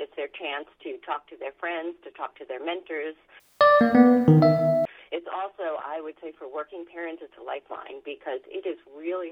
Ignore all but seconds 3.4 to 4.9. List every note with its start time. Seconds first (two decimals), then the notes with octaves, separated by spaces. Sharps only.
3.61 D5
3.81 A#3
3.95 B3
4.28 D#3
4.42 E5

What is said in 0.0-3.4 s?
It's their chance to talk to their friends, to talk to their mentors.